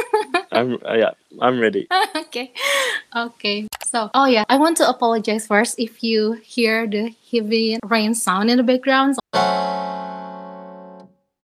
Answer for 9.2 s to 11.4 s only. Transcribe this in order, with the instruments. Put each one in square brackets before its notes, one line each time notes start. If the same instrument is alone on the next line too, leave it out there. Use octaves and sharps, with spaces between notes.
[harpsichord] F#3 A3 C4 C#4 B4 F#5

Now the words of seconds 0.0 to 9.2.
I'm uh, yeah, I'm ready. Okay, okay. So, oh yeah, I want to apologize first if you hear the heavy rain sound in the background.